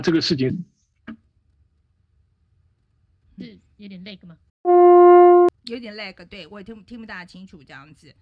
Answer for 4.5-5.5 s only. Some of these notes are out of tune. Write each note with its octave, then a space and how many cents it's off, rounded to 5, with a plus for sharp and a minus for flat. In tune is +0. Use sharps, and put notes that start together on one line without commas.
F4 +20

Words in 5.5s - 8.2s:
有点 lag，对我也听听不大清楚这样子。